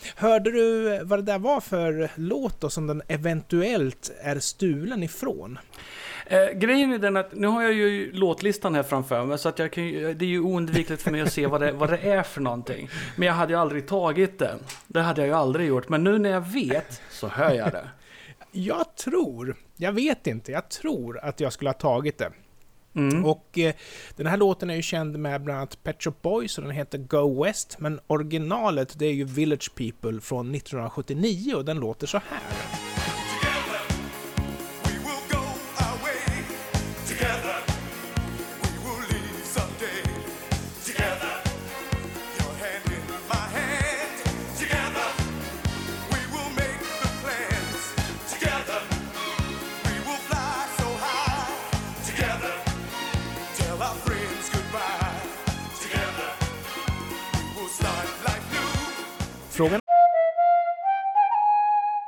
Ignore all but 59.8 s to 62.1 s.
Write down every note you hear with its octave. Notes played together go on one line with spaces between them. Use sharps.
F5
E5
F5
G5
G#5
G5
A#5
G#5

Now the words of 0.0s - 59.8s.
hörde du vad det där var för låt då som den eventuellt är stulen ifrån? Eh, grejen är den att nu har jag ju låtlistan här framför mig så att jag kan ju, det är ju oundvikligt för mig att se vad det, vad det är för någonting. Men jag hade ju aldrig tagit det. Det hade jag ju aldrig gjort. Men nu när jag vet så hör jag det. Jag tror, jag vet inte, jag tror att jag skulle ha tagit det. Mm. Och eh, den här låten är ju känd med bland annat Pet Shop Boys och den heter Go West. Men originalet det är ju Village People från 1979 och den låter så här. Frågan